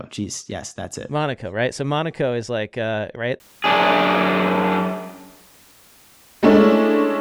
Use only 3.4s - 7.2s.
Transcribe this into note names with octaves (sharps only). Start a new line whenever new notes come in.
F#2 D4 G#4
G#3 A3 C#4 D4 E4